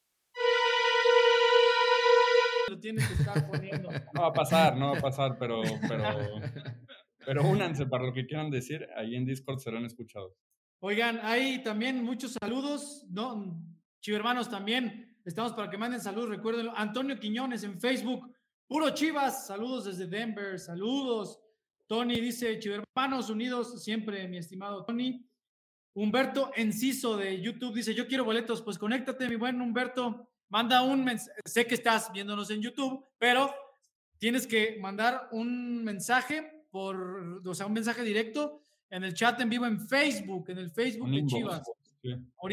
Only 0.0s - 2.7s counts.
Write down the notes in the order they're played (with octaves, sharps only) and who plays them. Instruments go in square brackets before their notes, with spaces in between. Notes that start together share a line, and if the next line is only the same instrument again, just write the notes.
[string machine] A#4 B4 B5